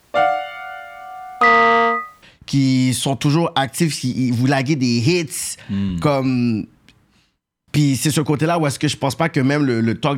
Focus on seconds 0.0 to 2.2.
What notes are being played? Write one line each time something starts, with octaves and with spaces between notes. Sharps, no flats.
D5 F5 F#5
A#3 D#6 B6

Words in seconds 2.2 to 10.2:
qui sont toujours actifs, qui vous laguez des hits comme. Puis c'est ce côté-là où est-ce que je pense pas que même le, le talk